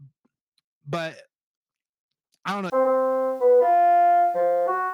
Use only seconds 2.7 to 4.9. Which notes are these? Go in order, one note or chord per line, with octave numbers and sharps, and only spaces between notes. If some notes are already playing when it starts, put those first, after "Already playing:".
C4
C4
B3
F4
F3
F#4